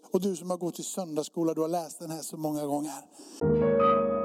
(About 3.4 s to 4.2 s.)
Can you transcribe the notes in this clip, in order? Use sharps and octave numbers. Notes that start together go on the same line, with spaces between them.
D#2 D#3 G#3 A#4
C#5
D#6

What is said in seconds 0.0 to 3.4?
Och du som har gått i söndagsskola, du har läst den här så många gånger.